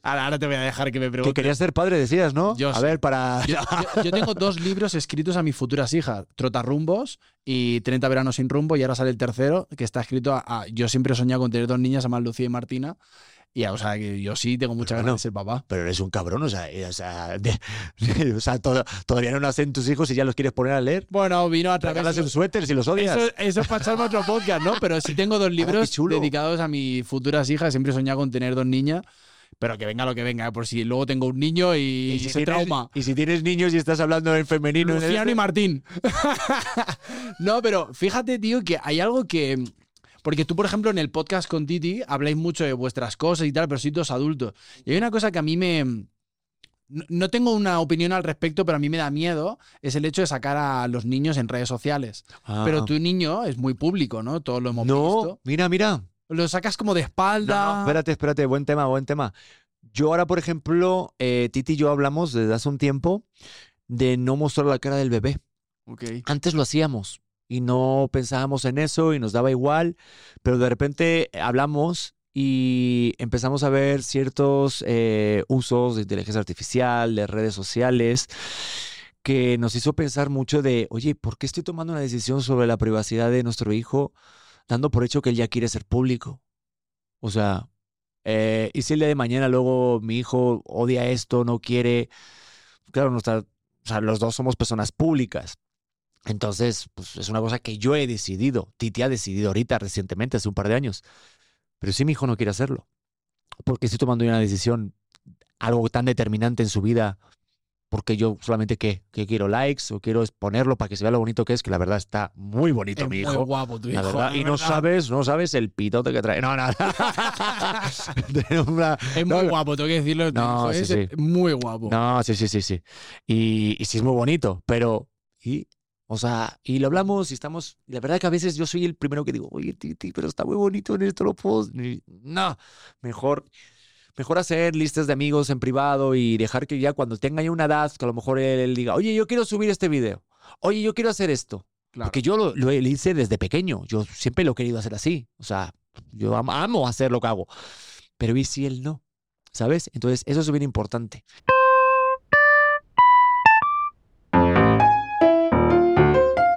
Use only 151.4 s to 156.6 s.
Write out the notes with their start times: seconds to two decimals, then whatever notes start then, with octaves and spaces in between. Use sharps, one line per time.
151.49 C5
152.33 D5
152.98 B5
153.46 A5
153.62 D6
154.33 F2
154.56 A1
154.80 G#5
155.21 E4
155.52 D#1
155.70 F4
155.97 D2
156.14 C5
156.37 F5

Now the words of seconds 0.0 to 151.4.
Ahora, ahora te voy a dejar que me Que preguntes. querías ser padre, decías, ¿no? Yo a ver, para. Yo, yo- yo tengo dos libros escritos a mis futuras hijas, Y 30 veranos sin rumbo, y ahora sale el tercero, que está escrito a, a- Yo siempre he soñado con tener dos niñas, a más Lucía y Martina, y o sea, que yo sí tengo muchas ganas de ser papá. Pero eres un cabrón, o sea, eh, o sea, de- o sea, to- todavía no nacen tus hijos y ya los quieres poner a leer. Bueno, vino a través en suéter si los odias. Eso, eso es para echarme otro podcast, ¿no? Pero sí tengo dos libros chulo. dedicados a mis futuras hijas. Siempre he soñado con tener dos niñas, pero que venga lo que venga, ¿eh? por si luego tengo un niño y, si se tienes, trauma. y si tienes niños y estás hablando en femenino. en Luciano y este- Martín. no, pero fíjate, tío, que hay algo que. Porque tú, por ejemplo, en el podcast con Titi habláis mucho de vuestras cosas y tal, pero sois dos adultos. Y hay una cosa que a mí me. No no tengo una opinión al respecto, pero a mí me da miedo, es el hecho de sacar a los niños en redes sociales. Ah. Pero tu niño es muy público, ¿no? Todos lo hemos No, visto. mira, mira. Lo sacas como de No, espalda. no, espérate, espérate, buen tema, buen tema. Yo ahora, por ejemplo, eh, Titi y yo hablamos desde hace un tiempo de no mostrar la cara del bebé. Ok. Antes lo hacíamos y no pensábamos en eso y nos daba igual, pero de repente hablamos y empezamos a ver ciertos eh, usos de inteligencia artificial, de redes sociales, que nos hizo pensar mucho de, oye, ¿por qué estoy tomando una decisión sobre la privacidad de nuestro hijo dando por hecho que él ya quiere ser público? O sea, eh, y si el día de mañana luego mi hijo odia esto, no quiere, claro, nuestra, o sea, los dos somos personas públicas. Entonces, pues es una cosa que yo he decidido. Titi ha decidido ahorita, recientemente, hace un par de años. Pero si mi hijo no quiere hacerlo, porque estoy tomando una decisión, algo tan determinante en su vida, porque yo solamente qué, que quiero likes o quiero exponerlo para que se vea lo bonito que es, que la verdad está muy bonito Es mi muy hijo. guapo tu La hijo. verdad, y no verdad. sabes, no sabes el pitote que trae. No, no. Tenemos una- Es no, muy guapo, tengo que decirlo. No, sí, es sí. muy guapo. No, sí, sí, sí, sí. Y, y sí es muy bonito, pero... Y, o sea, y lo hablamos y estamos... y la verdad que a veces yo soy el primero que digo, oye, Titi, pero está muy bonito en esto, lo puedo... No, mejor... Mejor hacer listas de amigos en privado y dejar que ya cuando tenga ya una edad, que a lo mejor él, él diga, oye, yo quiero subir este video. Oye, yo quiero hacer esto. Claro. Porque yo lo, lo hice desde pequeño. Yo siempre lo he querido hacer así. O sea, yo am- amo hacer lo que hago. Pero ¿y si él no? ¿Sabes? Entonces, eso es bien importante.